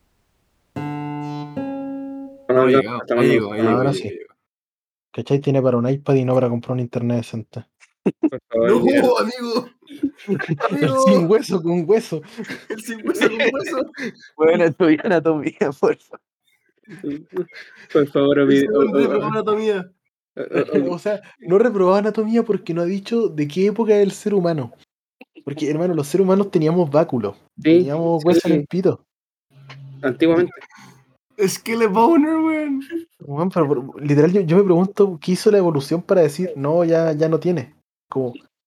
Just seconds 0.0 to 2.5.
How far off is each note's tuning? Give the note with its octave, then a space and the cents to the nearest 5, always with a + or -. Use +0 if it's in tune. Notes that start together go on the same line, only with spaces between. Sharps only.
D3 +0
C#4 -25